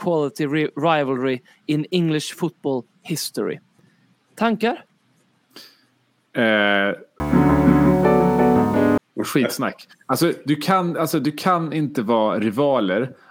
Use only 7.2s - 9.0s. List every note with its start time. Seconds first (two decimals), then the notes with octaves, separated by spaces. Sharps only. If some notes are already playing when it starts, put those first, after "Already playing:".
Already playing: D2
7.31 D3 F#3 C#4
7.49 D2
7.67 D3 F#3 C#4
7.85 F#3
8.02 B3 F#4 A4 D5
8.20 F#3
8.38 B3 F#4 A4 D5
8.56 G#2
8.74 G#3 B3 D4